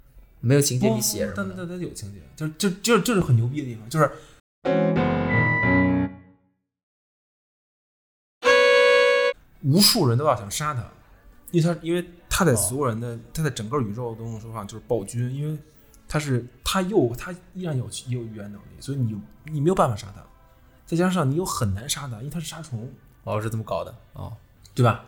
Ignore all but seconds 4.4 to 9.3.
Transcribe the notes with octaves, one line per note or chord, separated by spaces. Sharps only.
E3 G#3 C4 C#4 F#4
F#1 B3 C5
A#2 D#3 B5
B1 F#2 C#4
B4 C#5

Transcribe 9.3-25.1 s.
无数人都要想杀他，因为他因为他在所有人的、他在整个宇宙中说话就是暴君，因为他是他又他依然有也有语言能力，所以你你没有办法杀他，再加上你又很难杀他，因为他是杀虫，哦，是这么搞的哦。对吧？